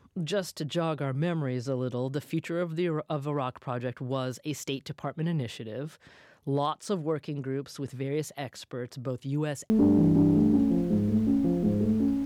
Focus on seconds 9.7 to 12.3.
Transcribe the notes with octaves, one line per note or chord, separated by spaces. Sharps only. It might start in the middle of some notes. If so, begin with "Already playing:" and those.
Already playing: A3
G2
E3
G2
A3
C#4
F3
G#2
A3
C#4
F3
G#2
A3
C#4